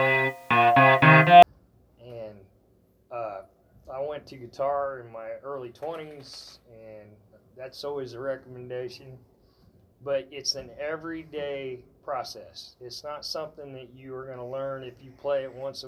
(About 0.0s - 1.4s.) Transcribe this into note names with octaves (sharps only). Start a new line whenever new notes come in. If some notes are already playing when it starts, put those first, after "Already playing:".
Already playing: C3
A#2
C3
C3 D#3
F3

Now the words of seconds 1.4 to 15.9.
and uh, I went to guitar in my early 20s, and that's always a recommendation. But it's an everyday process. It's not something that you are going to learn if you play it once a